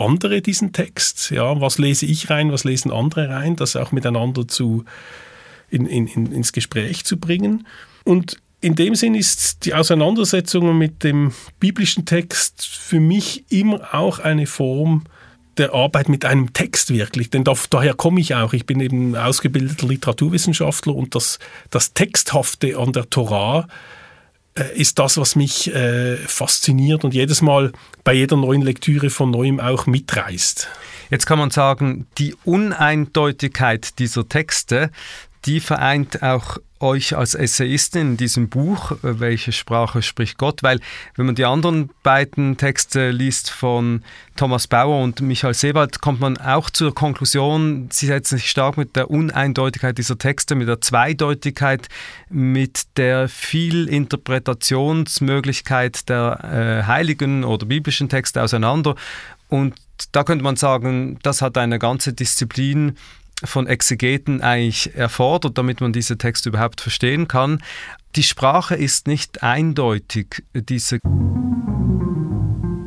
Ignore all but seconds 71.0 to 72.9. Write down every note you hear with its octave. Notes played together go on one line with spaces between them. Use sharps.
F#1 F#2 C#3 F3
A#3
B3
A#3
C#2 B2 G#3
F#3
F#3
F3
D#3
A#1 G#2
F3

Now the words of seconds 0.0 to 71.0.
andere diesen Text. Ja, was lese ich rein, was lesen andere rein, das auch miteinander zu, in, in, ins Gespräch zu bringen. Und in dem Sinn ist die Auseinandersetzung mit dem biblischen Text für mich immer auch eine Form der Arbeit mit einem Text wirklich. Denn da, daher komme ich auch. Ich bin eben ausgebildeter Literaturwissenschaftler und das, das Texthafte an der Torah äh, ist das, was mich äh, fasziniert und jedes Mal bei jeder neuen Lektüre von neuem auch mitreißt. Jetzt kann man sagen, die Uneindeutigkeit dieser Texte, die vereint auch euch als Essayistin in diesem Buch, äh, welche Sprache spricht Gott? Weil wenn man die anderen beiden Texte liest von Thomas Bauer und Michael Sebald, kommt man auch zur Konklusion, sie setzen sich stark mit der Uneindeutigkeit dieser Texte, mit der Zweideutigkeit, mit der Vielinterpretationsmöglichkeit der äh, heiligen oder biblischen Texte auseinander. Und da könnte man sagen, das hat eine ganze Disziplin von Exegeten eigentlich erfordert, damit man diese Texte überhaupt verstehen kann. Die Sprache ist nicht eindeutig, diese